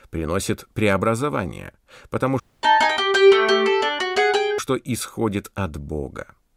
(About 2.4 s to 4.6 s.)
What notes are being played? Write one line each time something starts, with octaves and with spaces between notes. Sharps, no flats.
D#4 A5
D#4 G#5
G5
G4
G4 G5
A3
G4
A4
D4
F#4
G#4 F#5
G#4 G5